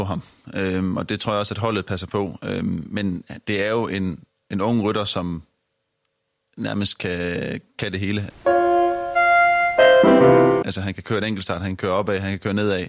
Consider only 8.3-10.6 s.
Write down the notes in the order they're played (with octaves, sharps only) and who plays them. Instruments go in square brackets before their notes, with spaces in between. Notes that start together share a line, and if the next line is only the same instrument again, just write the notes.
[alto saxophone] F4 [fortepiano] C#5
[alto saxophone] F5
[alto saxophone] C5 [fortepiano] D#5 E5
[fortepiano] G3 B3 C4 [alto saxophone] E4
[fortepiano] C3 E3 B3 [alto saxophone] F4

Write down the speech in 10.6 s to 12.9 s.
Altså, han kan køre et enkeltstart, han kan køre opad, han kan køre nedad.